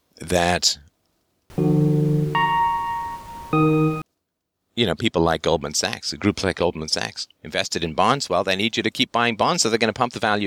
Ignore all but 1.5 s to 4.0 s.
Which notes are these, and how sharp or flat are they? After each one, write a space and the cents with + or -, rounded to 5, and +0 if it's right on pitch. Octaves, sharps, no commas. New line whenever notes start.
D3 +35 F3 +0 F#4 +0
A#5 +0 C#6 +0
D#3 +0 D#6 +0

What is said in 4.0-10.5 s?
you know, people like Goldman Sachs, groups like Goldman Sachs, invested in bonds. Well, they need you to keep buying bonds, so they're going to pump the value